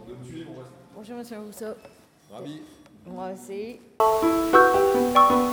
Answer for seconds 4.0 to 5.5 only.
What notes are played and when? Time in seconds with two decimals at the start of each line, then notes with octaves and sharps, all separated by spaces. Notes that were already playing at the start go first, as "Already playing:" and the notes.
Already playing: A4 E5 A5 C#6 E6
4.22 E4
4.53 F#4 B4 F#5 C#6 E6 G6
4.74 G4
4.94 B3
5.15 D5 G5 C#6 E6
5.30 B3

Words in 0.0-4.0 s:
Bonjour, Monsieur Rousseau. Moi aussi.